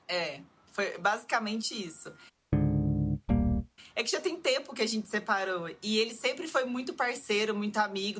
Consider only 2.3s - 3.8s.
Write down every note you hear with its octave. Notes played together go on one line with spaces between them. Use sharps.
C#2 G#2 D3
D#1 B1 G3 A#3